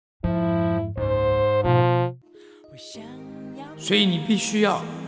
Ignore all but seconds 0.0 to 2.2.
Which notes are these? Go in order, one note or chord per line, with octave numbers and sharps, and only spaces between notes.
F2 G#2 F3 E4
F#1 C#2 G#2 C5
B2 F3 B3